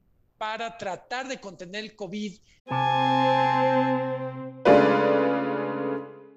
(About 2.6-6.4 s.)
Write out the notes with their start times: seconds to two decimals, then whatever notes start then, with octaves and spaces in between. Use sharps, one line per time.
2.71 C3 C4 G#5 A5
4.65 C#3 G#3 A3 D4 F4 B4